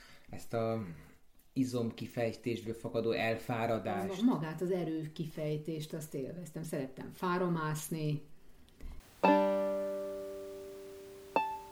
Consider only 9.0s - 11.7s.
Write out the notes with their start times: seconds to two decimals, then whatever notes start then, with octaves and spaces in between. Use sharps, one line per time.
9.24 G3 D4 A5
11.36 A5